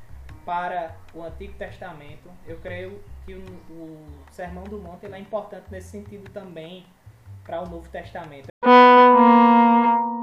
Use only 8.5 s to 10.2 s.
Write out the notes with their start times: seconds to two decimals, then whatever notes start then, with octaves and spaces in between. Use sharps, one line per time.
8.65 B3
9.15 A#3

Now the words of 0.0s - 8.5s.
para o Antigo Testamento, eu creio que o, o Sermão do Monte é importante nesse sentido também para o Novo Testamento.